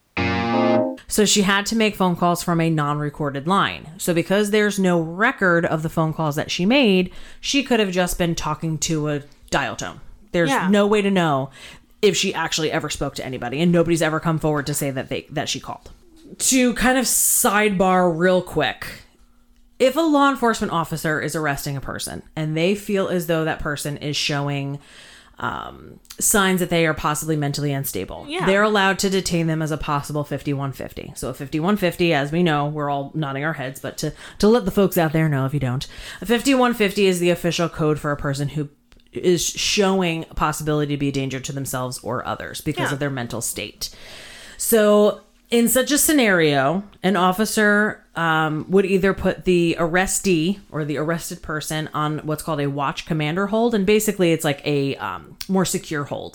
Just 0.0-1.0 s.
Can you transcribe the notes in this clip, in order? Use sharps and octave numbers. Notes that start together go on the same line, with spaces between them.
F#2 A#2
C4 D#4 E4 A4